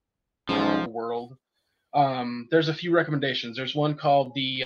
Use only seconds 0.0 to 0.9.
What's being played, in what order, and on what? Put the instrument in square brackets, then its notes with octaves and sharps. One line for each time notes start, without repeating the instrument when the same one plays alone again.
[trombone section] B1 E2 G#2 [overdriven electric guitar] F3 [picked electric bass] C#4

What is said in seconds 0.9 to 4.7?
world, um, there's a few recommendations. There's one called the